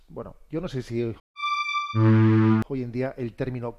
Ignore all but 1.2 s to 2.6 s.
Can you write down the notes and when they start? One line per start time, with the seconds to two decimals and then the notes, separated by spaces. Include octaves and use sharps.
1.34 D6
1.93 A2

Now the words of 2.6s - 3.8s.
hoy en día el término